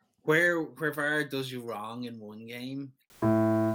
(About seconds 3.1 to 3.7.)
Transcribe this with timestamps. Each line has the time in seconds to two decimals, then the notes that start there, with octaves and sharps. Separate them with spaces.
3.22 A2